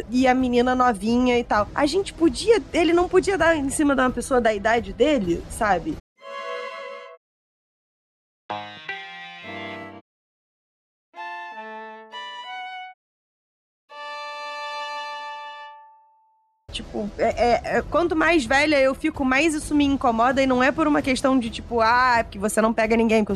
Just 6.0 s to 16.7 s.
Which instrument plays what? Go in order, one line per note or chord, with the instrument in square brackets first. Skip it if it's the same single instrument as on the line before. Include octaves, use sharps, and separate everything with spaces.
[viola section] B4 C#5 E5 C6
[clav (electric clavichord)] G#2 [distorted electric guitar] D#3
[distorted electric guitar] F3 [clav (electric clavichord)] G4 [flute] G5
[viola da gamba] G2 A#3 E4 [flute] E5
[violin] F4 A5
A3
D5 B5
F#5
[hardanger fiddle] D5 A5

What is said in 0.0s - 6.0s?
e a menina novinha e tal. A gente podia, ele não podia dar em cima de uma pessoa da idade dele, sabe?